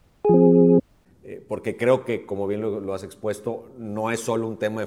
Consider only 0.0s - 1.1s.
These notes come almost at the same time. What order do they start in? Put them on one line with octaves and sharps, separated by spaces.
G#4 F3 C4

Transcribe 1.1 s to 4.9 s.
Eh, porque creo que, como bien lo, has expuesto, no es solo un tema de